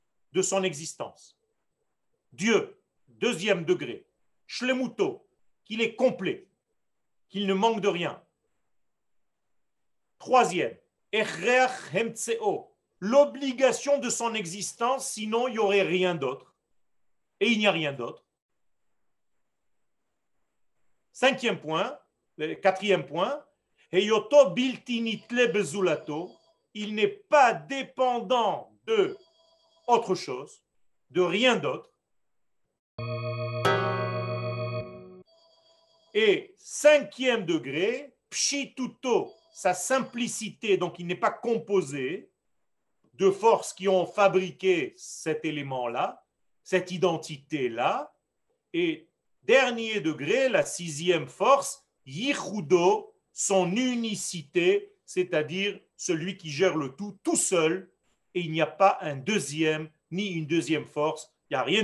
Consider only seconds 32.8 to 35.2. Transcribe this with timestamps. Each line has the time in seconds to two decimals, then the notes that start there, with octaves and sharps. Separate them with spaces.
32.98 A#2 D#5 C#6
33.65 F#3 G4